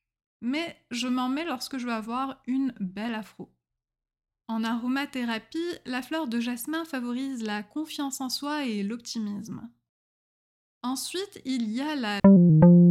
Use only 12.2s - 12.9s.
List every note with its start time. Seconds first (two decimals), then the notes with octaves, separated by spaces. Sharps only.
12.24 G3
12.36 F3
12.50 D#3
12.62 F3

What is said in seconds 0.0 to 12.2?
mais je m'en mets lorsque je veux avoir une belle afro. En aromathérapie, la fleur de jasmin favorise la confiance en soi et l'optimisme. Ensuite, il y a la